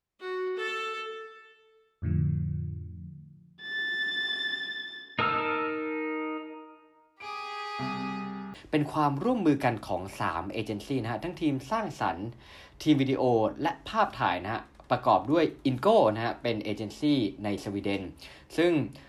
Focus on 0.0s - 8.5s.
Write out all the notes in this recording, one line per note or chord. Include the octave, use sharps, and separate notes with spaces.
F#4
A4
F2 A2 D3 F3
A6
D#4 A#4 A5 E6 F6
G4 G#4 D7
C2